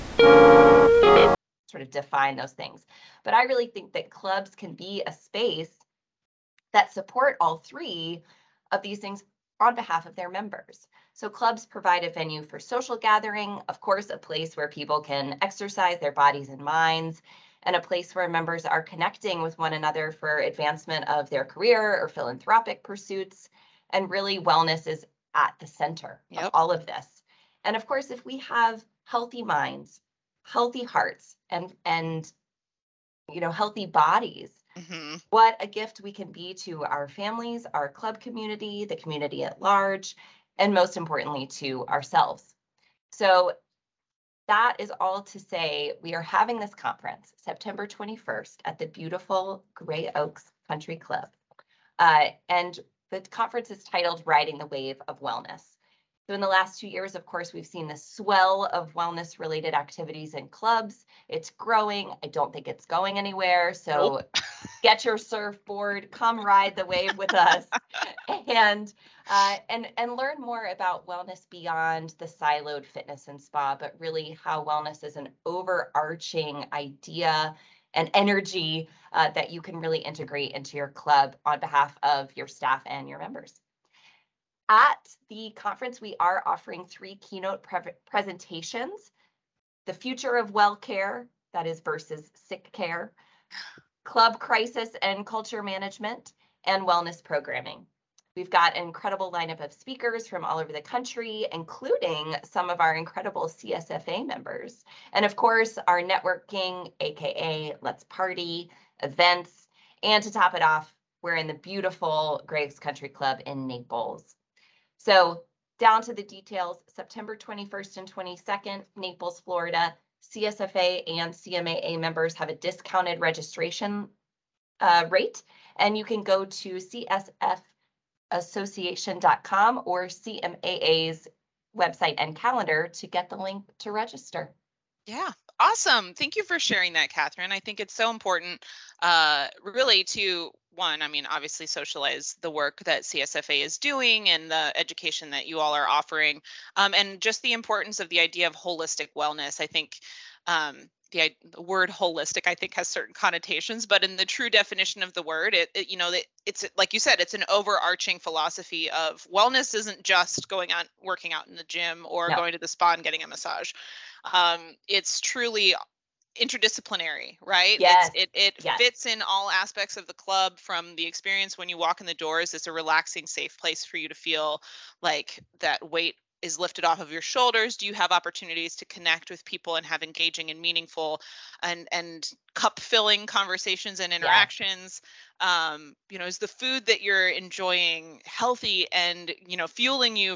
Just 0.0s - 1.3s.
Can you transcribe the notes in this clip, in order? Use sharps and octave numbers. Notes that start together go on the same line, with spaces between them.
G2 D3 F3 A#3 C#4 A#4
F#2 D#3 F#3 A#3 C#4 G#4
A#4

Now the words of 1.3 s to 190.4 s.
sort of define those things. But I really think that clubs can be a space that support all three of these things on behalf of their members. So clubs provide a venue for social gathering, of course, a place where people can exercise their bodies and minds, and a place where members are connecting with one another for advancement of their career or philanthropic pursuits. And really, wellness is at the center Yep. of all of this. And of course, if we have healthy minds, healthy hearts, and and you know, healthy bodies, hmm what a gift we can be to our families, our club community, the community at large, and most importantly to ourselves. So that is all to say we are having this conference September 21st at the beautiful Grey Oaks Country Club. Uh, and the conference is titled Riding the Wave of Wellness. So in the last two years, of course, we've seen the swell of wellness related activities and clubs. It's growing. I don't think it's going anywhere. So get your surfboard, come ride the wave with us, and uh, and and learn more about wellness beyond the siloed fitness and spa, but really how wellness is an overarching idea and energy uh, that you can really integrate into your club on behalf of your staff and your members. At the conference, we are offering three keynote pre- presentations. The future of well care, that is versus sick care, club crisis and culture management, and wellness programming. We've got an incredible lineup of speakers from all over the country, including some of our incredible CSFA members. And of course, our networking, AKA Let's Party, events. And to top it off, we're in the beautiful Grey Oaks Country Club in Naples. So, down to the details September 21st and 22nd, Naples, Florida. CSFA and CMAA members have a discounted registration uh, rate, and you can go to csfassociation.com or CMAA's website and calendar to get the link to register. Yeah, awesome. Thank you for sharing that, Catherine. I think it's so important, uh, really, to one, I mean, obviously socialize the work that CSFA is doing and the education that you all are offering, um, and just the importance of the idea of holistic wellness. I think um, the, the word holistic, I think, has certain connotations, but in the true definition of the word, it, it you know, it, it's like you said, it's an overarching philosophy of wellness isn't just going on working out in the gym or No. going to the spa and getting a massage um, it's truly interdisciplinary, right? Yes, It's, it it yes. fits in all aspects of the club from the experience when you walk in the doors. It's a relaxing, safe place for you to feel like that weight is lifted off of your shoulders? Do you have opportunities to connect with people and have engaging and meaningful and and cup filling conversations and interactions? Um, you know, is the food that you're enjoying healthy and you know fueling you